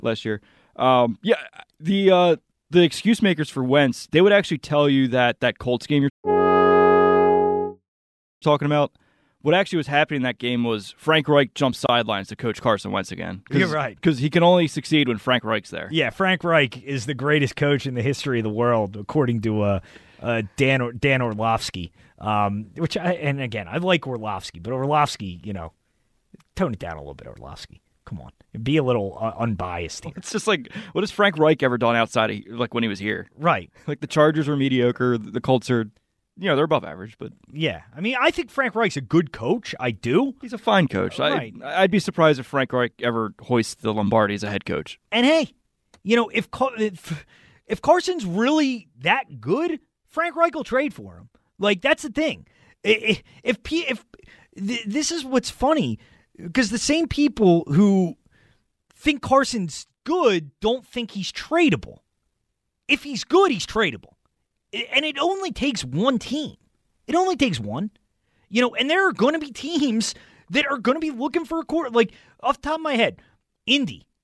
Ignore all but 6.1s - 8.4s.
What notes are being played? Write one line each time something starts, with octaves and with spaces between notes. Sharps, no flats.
F#2 G#4